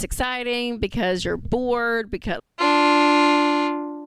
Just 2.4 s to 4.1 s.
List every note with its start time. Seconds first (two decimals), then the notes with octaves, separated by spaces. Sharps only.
2.59 D4 F4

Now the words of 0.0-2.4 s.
exciting, because you're bored, because